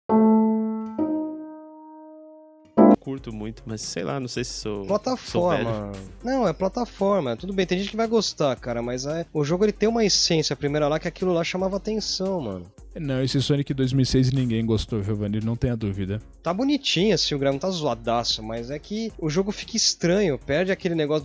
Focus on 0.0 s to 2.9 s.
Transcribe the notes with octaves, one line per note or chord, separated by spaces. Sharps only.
A3
D#4
G#3 A#3 C4 D4 E4 F4